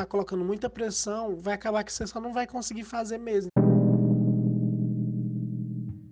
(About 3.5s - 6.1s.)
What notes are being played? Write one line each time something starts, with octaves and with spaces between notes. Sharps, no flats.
B2 E3 G3 G#3 D4 D#4